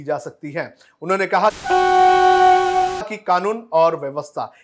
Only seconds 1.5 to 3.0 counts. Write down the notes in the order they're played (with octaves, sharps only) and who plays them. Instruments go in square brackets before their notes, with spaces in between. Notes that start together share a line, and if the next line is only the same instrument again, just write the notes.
[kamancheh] F#4 G5 [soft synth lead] F#5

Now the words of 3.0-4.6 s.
कि कानून और व्यवस्था,